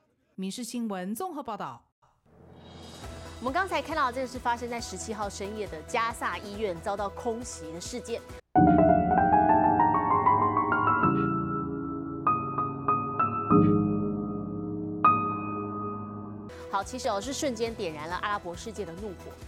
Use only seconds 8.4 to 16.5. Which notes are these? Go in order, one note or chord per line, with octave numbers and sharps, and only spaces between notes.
F1 D#2 D3 F#3 F#5
F5
E5
F5
F#5
G5
G#5
A5
A5
A#5
C#6
C6
B5
C6
C#6
F6
E6
E2 C#3 E3 G3 E6
D#6
D#6
D#6
E6
A#1 G#2 D#3 D#6
D#6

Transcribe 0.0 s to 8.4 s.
民事新闻综合报道。我们刚才看到，这个是发生在十七号深夜的加萨医院遭到空袭的事件。